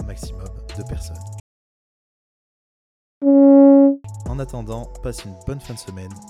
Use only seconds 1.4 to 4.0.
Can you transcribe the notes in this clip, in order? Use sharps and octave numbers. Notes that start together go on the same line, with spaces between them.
C#4